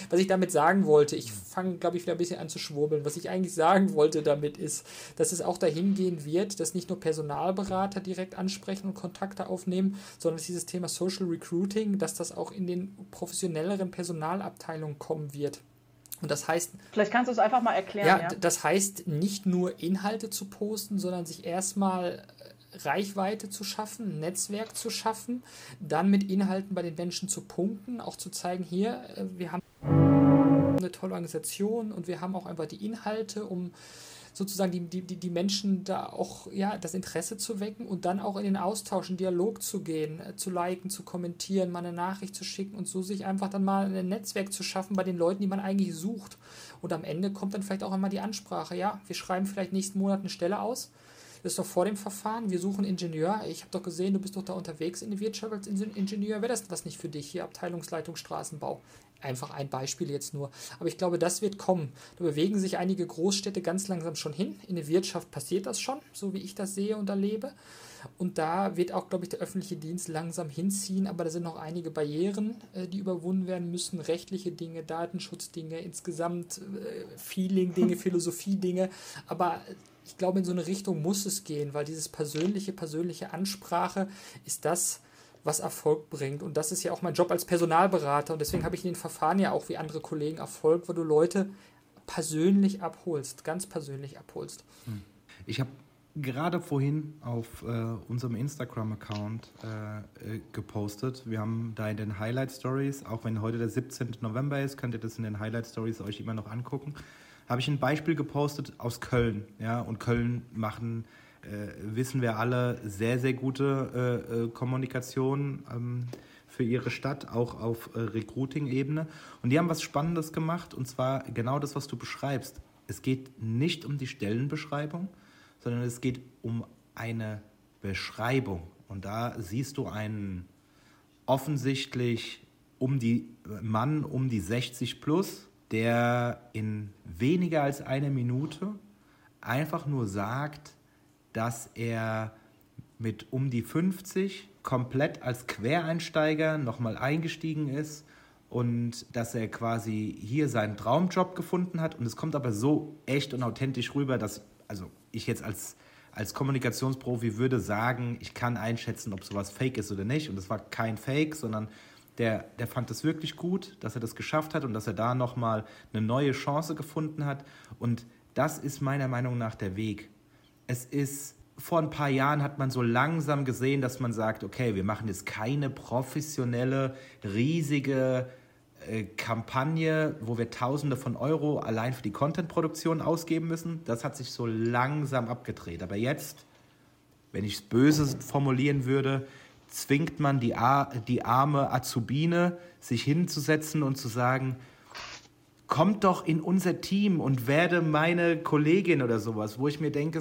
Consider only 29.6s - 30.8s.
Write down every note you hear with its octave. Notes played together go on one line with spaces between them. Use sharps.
G2 D3 E3 C#4